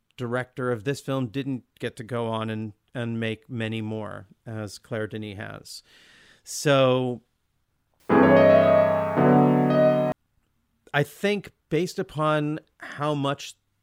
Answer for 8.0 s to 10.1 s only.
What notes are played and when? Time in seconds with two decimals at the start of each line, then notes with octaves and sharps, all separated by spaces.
8.09 G2 E3 A3 C4 G#4
8.23 C#5
8.36 D#5
8.50 E5
8.63 D#5
9.17 D3 F#3 B3
9.70 D#5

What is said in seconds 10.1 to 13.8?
I think based upon how much